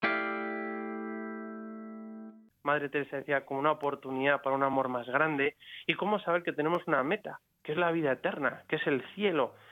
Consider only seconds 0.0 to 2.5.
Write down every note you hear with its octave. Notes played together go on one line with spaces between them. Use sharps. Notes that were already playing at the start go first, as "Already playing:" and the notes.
A3 E4 G4 D5 F5